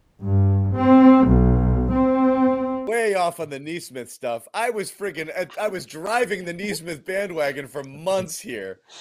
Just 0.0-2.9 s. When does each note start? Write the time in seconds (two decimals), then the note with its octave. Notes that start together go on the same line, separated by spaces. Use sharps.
0.22 G2
0.73 C4
1.26 B1
1.90 C4